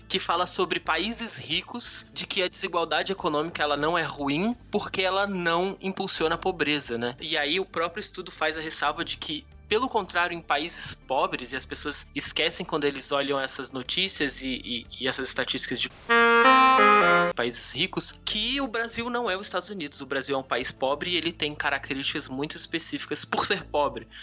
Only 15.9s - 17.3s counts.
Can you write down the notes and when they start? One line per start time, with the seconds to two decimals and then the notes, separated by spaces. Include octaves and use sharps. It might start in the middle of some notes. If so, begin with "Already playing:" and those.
16.10 A#3
16.44 C4
16.79 G#3
17.01 F3